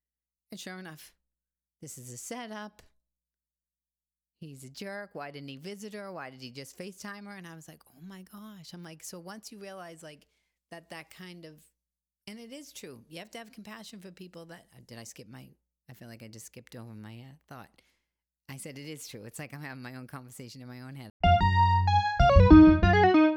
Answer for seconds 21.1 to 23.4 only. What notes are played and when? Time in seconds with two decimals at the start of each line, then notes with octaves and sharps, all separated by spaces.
21.23 F2 F5
21.41 F#2 A#5
21.87 G#5
22.20 C#3 F5
22.29 C#5
22.36 F#2 B4
22.50 F2 D#4
22.67 F2
22.82 F#2 F4
22.93 G#4
23.04 F#4
23.14 D#4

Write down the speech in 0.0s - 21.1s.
And sure enough, this is a setup he's a jerk. Why didn't he visit her? Why did he just FaceTime her? And I was like, oh my gosh. I'm like, so once you realize like that, that kind of, and it is true. You have to have compassion for people that, uh, did I skip my, I feel like I just skipped over my uh, thought. I said, it is true. It's like I'm having my own conversation in my own head.